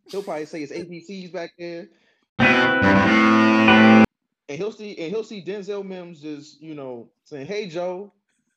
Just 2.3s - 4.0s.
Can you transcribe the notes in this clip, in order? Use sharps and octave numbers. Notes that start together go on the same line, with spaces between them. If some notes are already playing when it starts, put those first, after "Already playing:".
B2 C4 E4 B4
G2
G2
A2
A3 C4 G4 B4